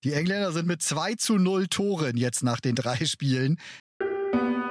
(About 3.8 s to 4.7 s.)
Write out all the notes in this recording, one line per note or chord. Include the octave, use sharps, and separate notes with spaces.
G4
B3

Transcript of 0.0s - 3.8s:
Die Engländer sind mit 2 zu 0 Toren jetzt nach den drei Spielen